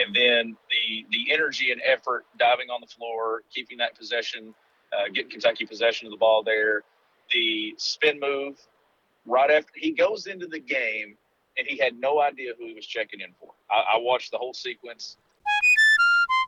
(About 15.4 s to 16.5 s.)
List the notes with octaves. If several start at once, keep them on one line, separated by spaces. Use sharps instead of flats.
G#5
D#7
A6
F6
C6